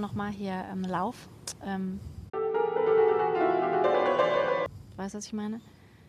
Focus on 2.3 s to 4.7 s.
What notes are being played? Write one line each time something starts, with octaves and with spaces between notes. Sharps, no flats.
G4 A4
G#4 A#4
A4 B4
G4 A4
F#4 G#4
G4 A4
F#4 G#4
F4
E4 F#4
F4 G4
F#4 G#4
C5 D5
B4 C#5
B4 C#5
C5 D5
B4 C#5
B4 C#5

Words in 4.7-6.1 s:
weißt du, was ich meine?